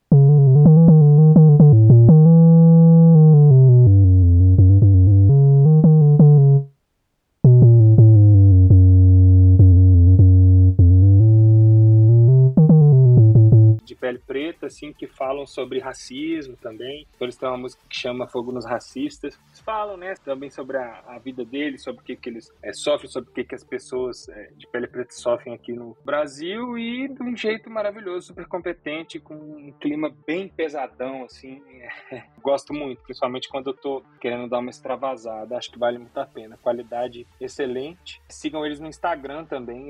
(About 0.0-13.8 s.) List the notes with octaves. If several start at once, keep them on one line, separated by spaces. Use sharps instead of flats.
C#3
D3
C#3
C3
D3
D#3
E3
D#3
D3
D#3
D#3
D3
D3
A2
A#2
D#3
E3
D#3
D3
C3
B2
G2
F#2
F2
F#2
F#2
G2
G2
F#2
G#2
G2
C#3
D#3
D#3
D3
D3
C#3
B2
A#2
A2
A2
G#2
G2
F#2
F#2
F#2
F2
F#2
F2
F#2
F#2
F2
F#2
G2
A2
A#2
C3
D#3
D#3
D3
C3
B2
A2
A2
A2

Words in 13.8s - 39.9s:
de pele preta, assim, que falam sobre racismo também, então eles têm uma música que chama Fogo nos Racistas, eles falam, né, também sobre a, a vida deles, sobre o que, que eles é, sofrem, sobre o que, que as pessoas é, de pele preta sofrem aqui no Brasil e de um jeito maravilhoso, super competente, com um clima bem pesadão, assim, é, gosto muito, principalmente quando eu tô querendo dar uma extravasada. Acho que vale muito a pena. Qualidade excelente. Sigam eles no Instagram também.